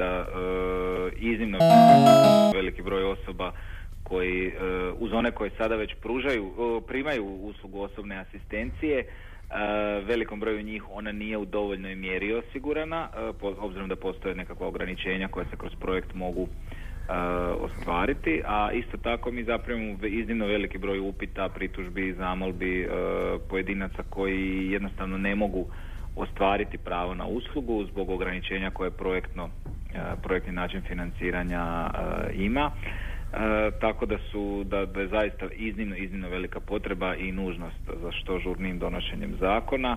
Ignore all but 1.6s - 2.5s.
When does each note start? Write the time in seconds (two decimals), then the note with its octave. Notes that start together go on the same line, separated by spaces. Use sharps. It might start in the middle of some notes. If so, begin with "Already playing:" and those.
Already playing: E3
1.70 A#3
1.89 C#3
2.06 E4
2.24 G#3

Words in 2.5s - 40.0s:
veliki broj osoba koji e, uz one koje sada već pružaju, e, primaju uslugu osobne asistencije, velikom broju njih ona nije u dovoljnoj mjeri osigurana, po, obzirom da postoje nekakva ograničenja koja se kroz projekt mogu ostvariti, a isto tako mi zapremimo iznimno veliki broj upita, pritužbi, zamolbi pojedinaca koji jednostavno ne mogu ostvariti pravo na uslugu zbog ograničenja koje projektno projektni način financiranja ima E, tako da su da, da je zaista iznimno iznimno velika potreba i nužnost za što žurnim donošenjem zakona.